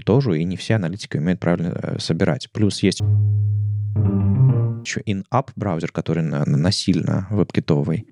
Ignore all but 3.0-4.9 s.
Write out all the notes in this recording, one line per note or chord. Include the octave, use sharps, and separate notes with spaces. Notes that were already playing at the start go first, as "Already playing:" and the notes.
Already playing: G#2
G#2
G2
G2
C3
A#2